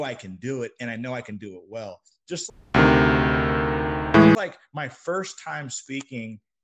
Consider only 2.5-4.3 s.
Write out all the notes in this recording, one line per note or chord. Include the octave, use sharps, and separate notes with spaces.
D2 C3 D#3
A2 E3 G#3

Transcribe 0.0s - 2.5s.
I can do it and I know I can do it well. Just